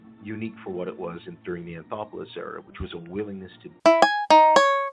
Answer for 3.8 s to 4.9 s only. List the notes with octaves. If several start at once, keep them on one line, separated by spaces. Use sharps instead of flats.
E4
G#5
D#4
C#5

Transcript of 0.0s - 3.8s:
unique for what it was in, during the Anthopoulos era, which was a willingness to